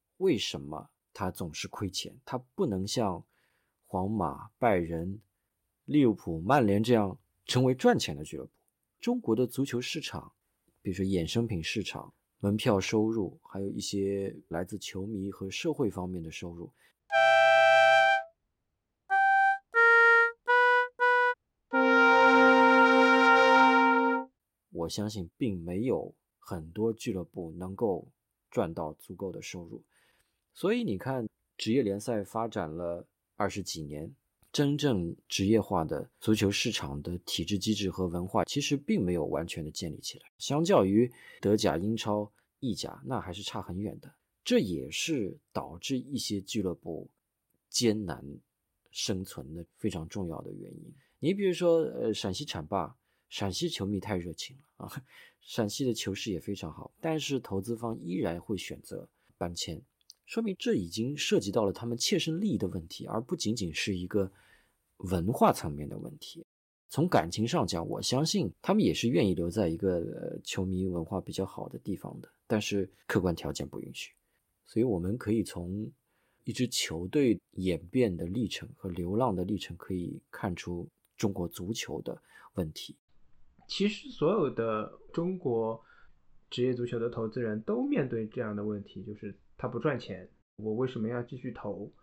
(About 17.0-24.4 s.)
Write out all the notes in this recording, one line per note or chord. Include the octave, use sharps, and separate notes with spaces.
E5 G5
G5
A#4
B4
B4
C4 A#4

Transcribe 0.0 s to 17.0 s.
为什么它总是亏钱？它不能像皇马、拜仁、利物浦、曼联这样成为赚钱的俱乐部。中国的足球市场，比如说衍生品市场、门票收入，还有一些来自球迷和社会方面的收入，